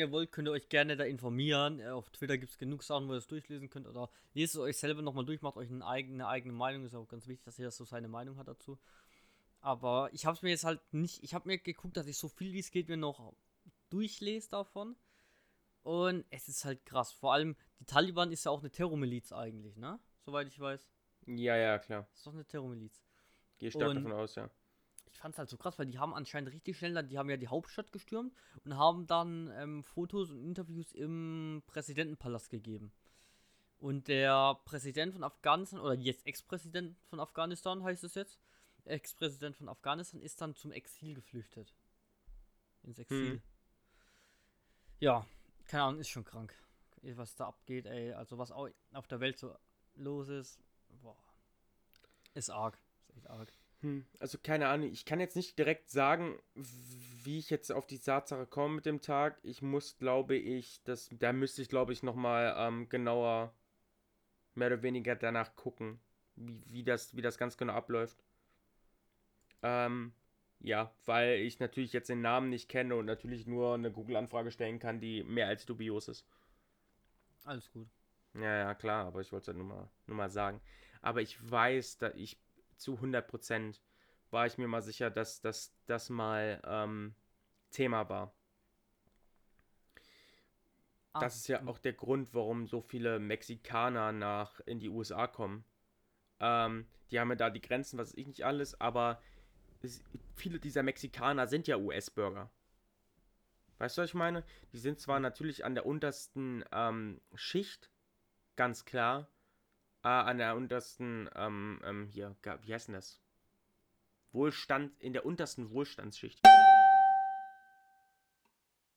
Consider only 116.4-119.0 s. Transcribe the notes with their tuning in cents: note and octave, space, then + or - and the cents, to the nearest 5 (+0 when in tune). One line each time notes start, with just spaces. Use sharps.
G5 -20